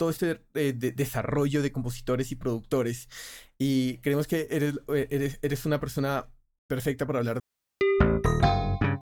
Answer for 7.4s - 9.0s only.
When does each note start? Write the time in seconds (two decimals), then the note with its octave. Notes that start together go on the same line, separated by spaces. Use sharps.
7.81 G4
8.00 A1 E2
8.24 D#1 D#6 A#6
8.43 F#1 G2 F5 G5 C6
8.81 G2 C#3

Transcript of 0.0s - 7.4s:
todo este eh, de- desarrollo de compositores y productores. Y creemos que eres, eh, eres, eres una persona perfecta para hablar